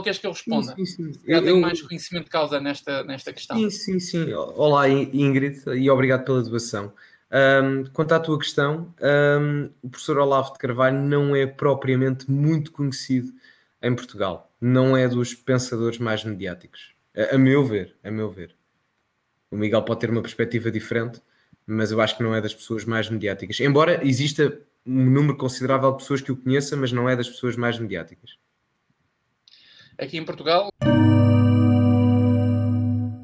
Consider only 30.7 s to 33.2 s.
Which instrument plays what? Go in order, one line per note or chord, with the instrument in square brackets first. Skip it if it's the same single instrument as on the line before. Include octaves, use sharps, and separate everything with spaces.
[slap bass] G#2 C3 G#3 [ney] B3 [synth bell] D#4 D5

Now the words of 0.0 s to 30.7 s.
ou queres que eu responda? Sim, sim, sim. Já eu tenho mais conhecimento de causa nesta, nesta questão. Sim, sim, sim. Olá, Ingrid, e obrigado pela doação. Um, quanto à tua questão, um, o professor Olavo de Carvalho não é propriamente muito conhecido em Portugal. Não é dos pensadores mais mediáticos. A, a meu ver, a meu ver. O Miguel pode ter uma perspectiva diferente, mas eu acho que não é das pessoas mais mediáticas. Embora exista um número considerável de pessoas que o conheça, mas não é das pessoas mais mediáticas. Aqui em Portugal,